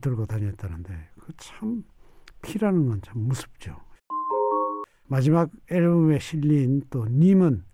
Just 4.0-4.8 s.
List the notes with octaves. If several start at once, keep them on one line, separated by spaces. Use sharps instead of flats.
D#4 C6
G#4 C5 A#5
D#4 C#6